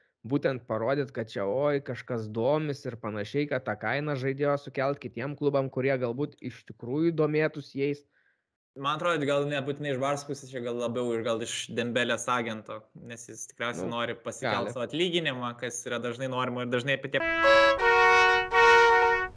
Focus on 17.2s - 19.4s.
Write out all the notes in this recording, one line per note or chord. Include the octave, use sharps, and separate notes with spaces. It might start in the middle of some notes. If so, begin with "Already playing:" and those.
Already playing: E4
C#5
F#4 A#4
F#4 A#4
F#4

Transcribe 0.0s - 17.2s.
būtent parodyt, kad čia oi kažkas domis ir panašiai, kad tą kainą žaidėjo sukelt kitiem klubam, kurie galbūt iš tikrųjų domėtųsi jais. Man atrodo, gal nebūtinai iš Bars pusės, čia gal labiau ir gal iš Dembelės agento, nes jis tikriausiai Nu, nori pasikelti savo atlyginimą, kas yra dažnai norima ir dažnai tie